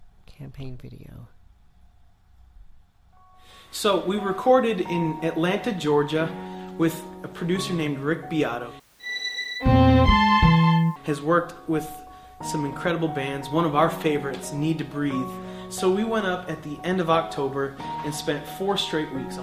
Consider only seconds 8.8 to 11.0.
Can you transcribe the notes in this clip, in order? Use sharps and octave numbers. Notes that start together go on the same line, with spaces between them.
B6
E2 A#2 C4
G#3 A5 C6
E3